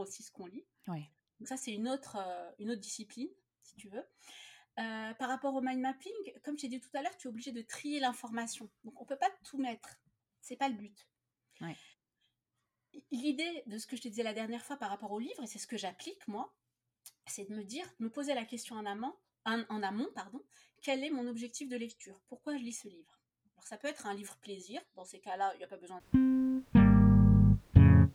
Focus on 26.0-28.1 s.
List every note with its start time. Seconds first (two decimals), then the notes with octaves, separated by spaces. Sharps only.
26.14 C4
26.75 G#1 G3 A#3
27.75 F2 A2 C#3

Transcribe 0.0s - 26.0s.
aussi ce qu'on lit. Oui. Donc, ça, c'est une autre, euh, une autre discipline, si tu veux. Euh, par rapport au mind mapping, comme j'ai dit tout à l'heure, tu es obligé de trier l'information. Donc, on peut pas tout mettre. C'est pas le but. L'idée de ce que je te disais la dernière fois par rapport au livre, et c'est ce que j'applique, moi, c'est de me dire, me poser la question en amont, en, amont, pardon, quel est mon objectif de lecture? Pourquoi je lis ce livre? Alors ça peut être un livre plaisir, dans ces cas-là, il n'y a pas besoin